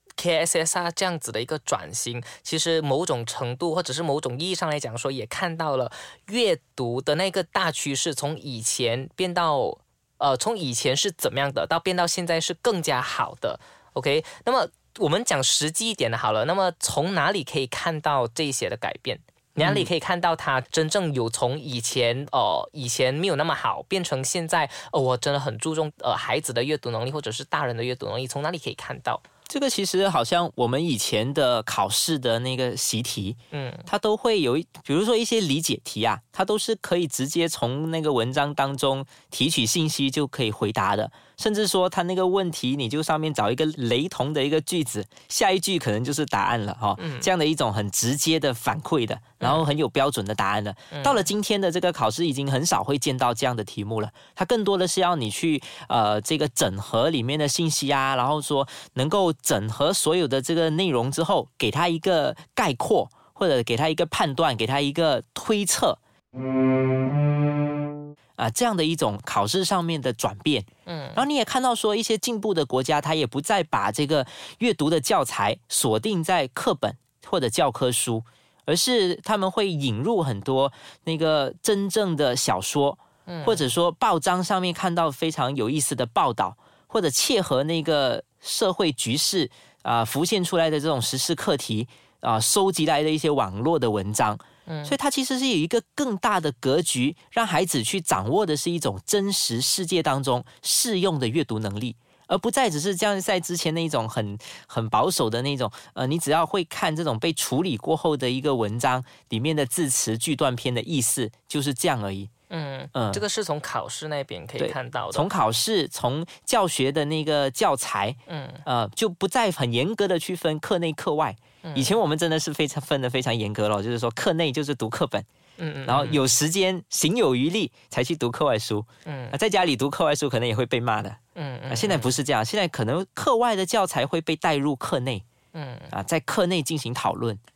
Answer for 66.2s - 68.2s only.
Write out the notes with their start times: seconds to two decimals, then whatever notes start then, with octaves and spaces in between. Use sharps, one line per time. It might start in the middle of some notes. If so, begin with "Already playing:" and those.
66.38 C3
67.13 D3